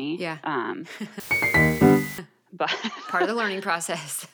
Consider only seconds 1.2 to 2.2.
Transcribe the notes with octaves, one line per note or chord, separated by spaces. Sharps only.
C#7
C7
D#2 B6
D3 G3 B3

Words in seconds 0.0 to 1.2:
me. Yeah. Um,